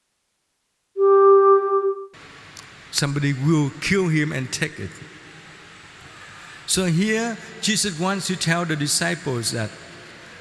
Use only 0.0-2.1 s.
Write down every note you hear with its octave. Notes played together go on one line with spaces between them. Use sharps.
G4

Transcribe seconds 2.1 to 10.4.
Somebody will kill him and take it. So here, Jesus wants to tell the disciples that